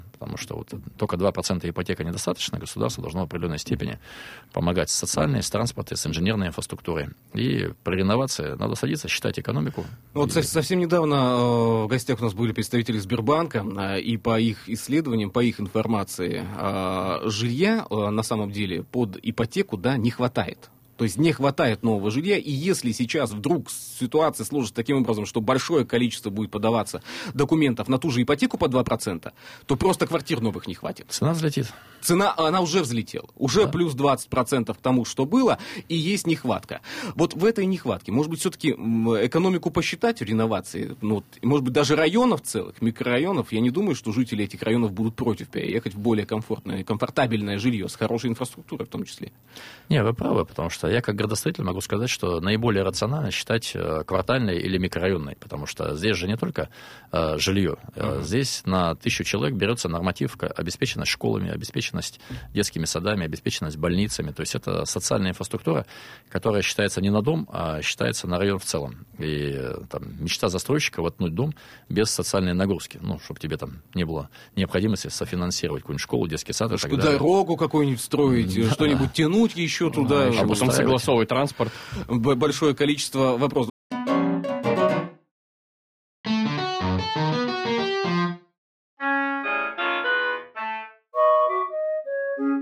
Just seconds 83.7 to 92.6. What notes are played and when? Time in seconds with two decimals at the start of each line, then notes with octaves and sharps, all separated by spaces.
83.91 B3
84.07 F3 G3 B3 C#4 C5 C#5
84.44 B3 C#5
84.63 B1 G#3 D4 A#4 D5
84.76 F#3 F#4 C#5 D#5
84.89 D#3 F3 F#3 B3 D4 F4
86.26 A3
86.45 D3
86.58 F#4
86.81 F#2
86.99 A4
87.16 D#3
87.32 B3
87.48 F#4
87.65 A#3
87.78 G4
88.04 F3
89.00 C#4
89.44 A2 C#3 G3 A3 C#4 G#4
89.78 D#3 A3 C#4 F4
90.04 E2 B2 F4 B4
90.56 A3
91.14 B4 D#5 B5 C#6
91.48 F#4 E5 C#6 D6
91.69 D#5
92.04 C#5
92.36 C#4 G#4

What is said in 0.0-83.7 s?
Потому что вот только 2% ипотека недостаточно, государство должно в определенной степени помогать с социальной, с транспортой, с инженерной инфраструктурой. И при реновации надо садиться, считать экономику. Вот и... совсем недавно э, в гостях у нас были представители Сбербанка, э, и по их исследованиям, по их информации, э, жилья на самом деле под ипотеку да, не хватает. То есть не хватает нового жилья, и если сейчас вдруг ситуация сложится таким образом, что большое количество будет подаваться документов на ту же ипотеку по 2%, то просто квартир новых не хватит. Цена взлетит. Цена, она уже взлетела. Уже да. плюс 20% к тому, что было, и есть нехватка. Вот в этой нехватке, может быть, все-таки экономику посчитать в реновации, ну, может быть, даже районов целых, микрорайонов, я не думаю, что жители этих районов будут против переехать в более комфортное, комфортабельное жилье с хорошей инфраструктурой в том числе. Не, вы правы, потому что я как градостроитель могу сказать, что наиболее рационально считать э, квартальной или микрорайонной, потому что здесь же не только э, жилье. Uh-huh. Здесь на тысячу человек берется норматив обеспеченность школами, обеспеченность детскими садами, обеспеченность больницами. То есть это социальная инфраструктура, которая считается не на дом, а считается на район в целом. И там, мечта застройщика воткнуть дом без социальной нагрузки, ну, чтобы тебе там не было необходимости софинансировать какую-нибудь школу, детский сад. Дорогу какую-нибудь строить, что-нибудь тянуть еще туда. А потом согласовывать транспорт. Большое количество вопросов.